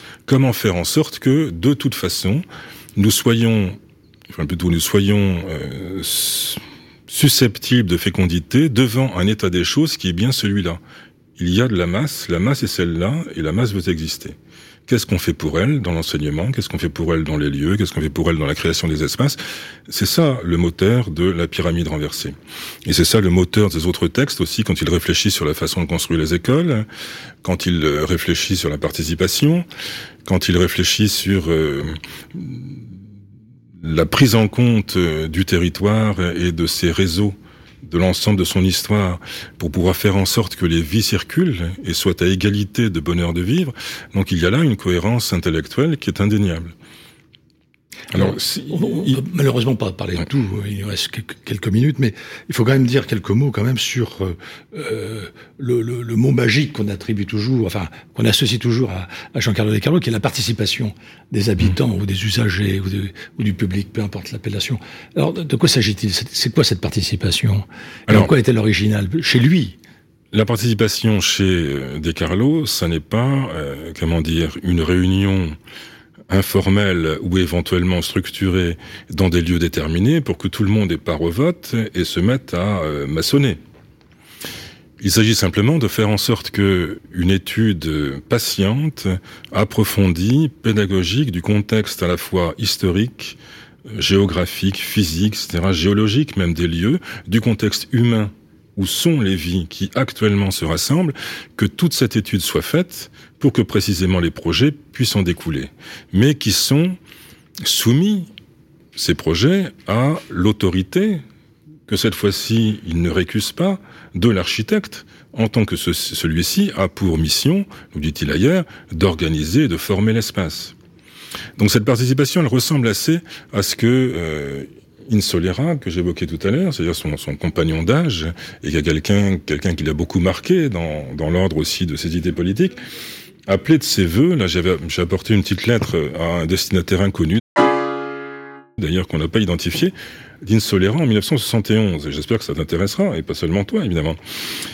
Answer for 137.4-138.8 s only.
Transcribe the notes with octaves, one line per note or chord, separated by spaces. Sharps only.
C#3 F4 G#4 D5 B5